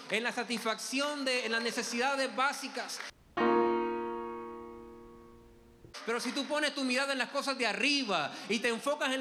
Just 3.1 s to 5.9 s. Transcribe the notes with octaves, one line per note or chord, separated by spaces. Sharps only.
A#3 C#4 D#4 F4